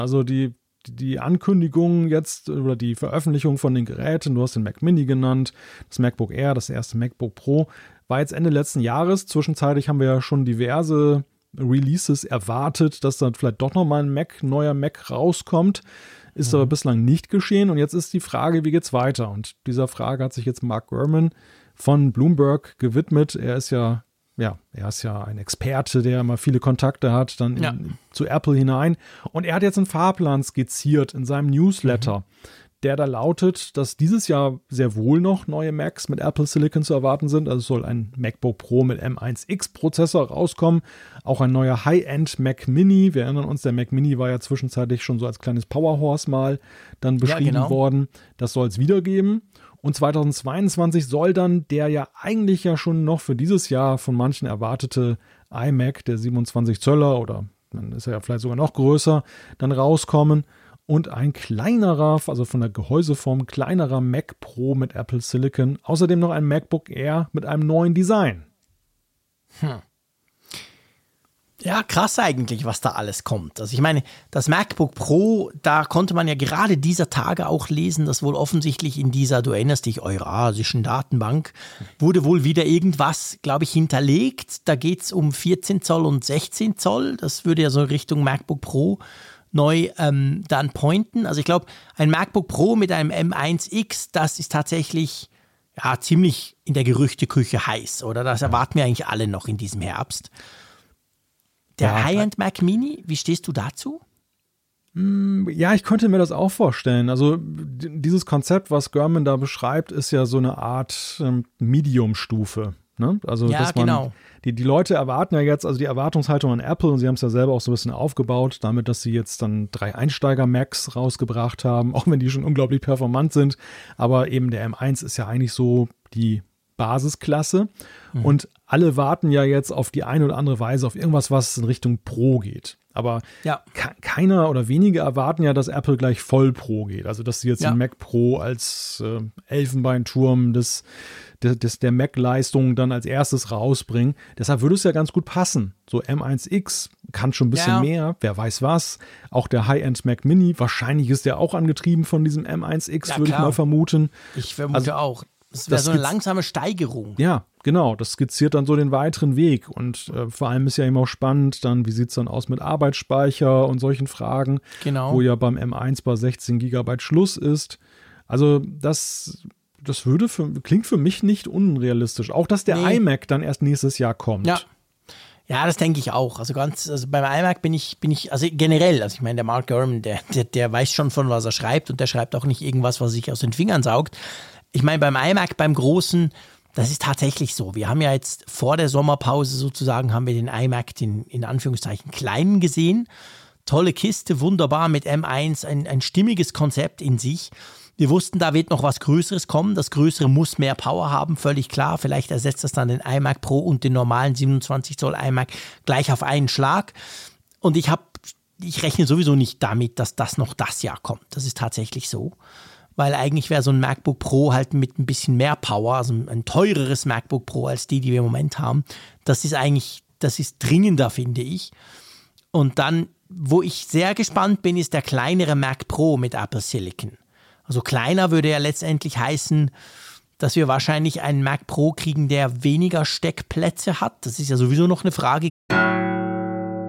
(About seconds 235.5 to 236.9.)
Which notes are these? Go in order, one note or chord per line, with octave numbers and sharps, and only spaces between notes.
A2 F#3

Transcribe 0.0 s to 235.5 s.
Also die, die Ankündigung jetzt oder die Veröffentlichung von den Geräten, du hast den Mac Mini genannt, das MacBook Air, das erste MacBook Pro, war jetzt Ende letzten Jahres. Zwischenzeitlich haben wir ja schon diverse Releases erwartet, dass dann vielleicht doch nochmal ein Mac, neuer Mac rauskommt. Ist aber bislang nicht geschehen. Und jetzt ist die Frage, wie geht's weiter? Und dieser Frage hat sich jetzt Mark Gurman von Bloomberg gewidmet. Er ist ja, ja, er ist ja ein Experte, der mal viele Kontakte hat, dann in, Ja. zu Apple hinein. Und er hat jetzt einen Fahrplan skizziert in seinem Newsletter, der da lautet, dass dieses Jahr sehr wohl noch neue Macs mit Apple Silicon zu erwarten sind. Also soll ein MacBook Pro mit M1X Prozessor rauskommen, auch ein neuer High-End Mac Mini. Wir erinnern uns, der Mac Mini war ja zwischenzeitlich schon so als kleines Powerhorse mal dann beschrieben genau. worden. Das soll es wieder geben. Und 2022 soll dann der ja eigentlich ja schon noch für dieses Jahr von manchen erwartete iMac, der 27 Zöller oder dann ist er ja vielleicht sogar noch größer, dann rauskommen. Und ein kleinerer, also von der Gehäuseform kleinerer Mac Pro mit Apple Silicon. Außerdem noch ein MacBook Air mit einem neuen Design. Ja, krass eigentlich, was da alles kommt. Also ich meine, das MacBook Pro, da konnte man ja gerade dieser Tage auch lesen, dass wohl offensichtlich in dieser, du erinnerst dich, eurasischen Datenbank, wurde wohl wieder irgendwas, glaube ich, hinterlegt. Da geht's um 14 Zoll und 16 Zoll. Das würde ja so Richtung MacBook Pro neu ähm, dann pointen. Also ich glaube, ein MacBook Pro mit einem M1X, das ist tatsächlich ja ziemlich in der Gerüchteküche heiß, oder? Das erwarten wir eigentlich alle noch in diesem Herbst. Der Ja, High-End Mac Mini, wie stehst du dazu? Ja, ich könnte mir das auch vorstellen. Also dieses Konzept, was Gurman da beschreibt, ist ja so eine Art ähm, Medium-Stufe. Ne? Also Ja, dass man, genau. Die, die Leute erwarten ja jetzt, also die Erwartungshaltung an Apple, und sie haben es ja selber auch so ein bisschen aufgebaut, damit, dass sie jetzt dann drei Einsteiger-Macs rausgebracht haben, auch wenn die schon unglaublich performant sind. Aber eben der M1 ist ja eigentlich so die Basisklasse. Mhm. Und alle warten ja jetzt auf die eine oder andere Weise auf irgendwas, was in Richtung Pro geht. Aber Ja. ke- keiner oder wenige erwarten ja, dass Apple gleich voll Pro geht. Also, dass sie jetzt Ja. den Mac Pro als äh, Elfenbeinturm des, des, des, der Mac-Leistung dann als erstes rausbringen. Deshalb würde es ja ganz gut passen. So M1X kann schon ein bisschen Ja. mehr, wer weiß was. Auch der High-End Mac Mini, wahrscheinlich ist der auch angetrieben von diesem M1X, Ja, würde ich mal vermuten. Ich vermute Also, auch. Das wäre so eine langsame Steigerung. Ja, genau, das skizziert dann so den weiteren Weg. Und äh, vor allem ist ja immer auch spannend, dann, wie sieht es dann aus mit Arbeitsspeicher und solchen Fragen, Genau. wo ja beim M1 bei 16 Gigabyte Schluss ist. Also das, das würde für, klingt für mich nicht unrealistisch. Auch, dass der Nee. iMac dann erst nächstes Jahr kommt. Ja. Ja, das denke ich auch. Also ganz, also beim iMac bin ich, bin ich, also generell, also ich meine, der Mark Gurman, der, der, der weiß schon von was er schreibt und der schreibt auch nicht irgendwas, was sich aus den Fingern saugt. Ich meine, beim iMac, beim Großen, das ist tatsächlich so. Wir haben ja jetzt vor der Sommerpause sozusagen, haben wir den iMac, den in Anführungszeichen kleinen gesehen. Tolle Kiste, wunderbar mit M1, ein, ein stimmiges Konzept in sich. Wir wussten, da wird noch was Größeres kommen. Das Größere muss mehr Power haben, völlig klar. Vielleicht ersetzt das dann den iMac Pro und den normalen 27 Zoll iMac gleich auf einen Schlag. Und ich habe, ich rechne sowieso nicht damit, dass das noch das Jahr kommt. Das ist tatsächlich so. Weil eigentlich wäre so ein MacBook Pro halt mit ein bisschen mehr Power, also ein teureres MacBook Pro als die, die wir im Moment haben. Das ist eigentlich, das ist dringender, finde ich. Und dann, wo ich sehr gespannt bin, ist der kleinere Mac Pro mit Apple Silicon. Also kleiner würde ja letztendlich heißen, dass wir wahrscheinlich einen Mac Pro kriegen, der weniger Steckplätze hat. Das ist ja sowieso noch eine Frage.